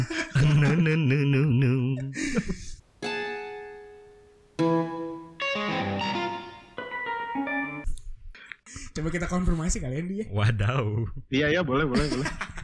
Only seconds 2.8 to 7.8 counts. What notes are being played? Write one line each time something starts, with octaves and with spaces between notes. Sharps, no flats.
G#4 F#5 A5
E3
C#5
G#3
E3 C4
G2
B1 A#5
F4
B4
B5
A#4
A#4
C#4
D5
D3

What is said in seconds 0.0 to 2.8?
oh no no no no no.